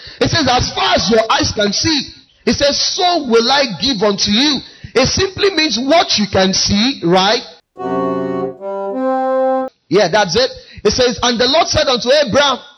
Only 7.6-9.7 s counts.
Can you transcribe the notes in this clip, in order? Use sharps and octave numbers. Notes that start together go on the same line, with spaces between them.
F#2 C3 F#4
G3
C4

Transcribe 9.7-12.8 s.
Yeah, that's it. It says, and the Lord said unto Abraham,